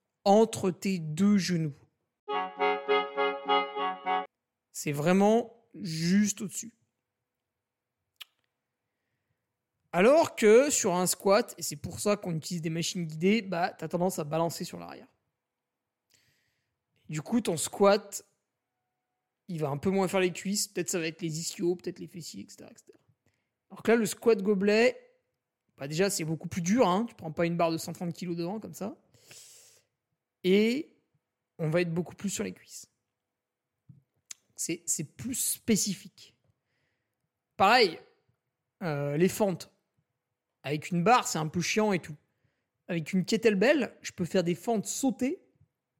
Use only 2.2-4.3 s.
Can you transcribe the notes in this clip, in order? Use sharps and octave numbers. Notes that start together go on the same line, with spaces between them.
F#3 C#4 G#4
F#3 C#4 G#4
F#3 C#4 G#4
F#3 C#4 G#4
F#3 C#4 G#4
F#3 C#4 G#4
F#3 C#4 G#4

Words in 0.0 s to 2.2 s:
entre tes deux genoux.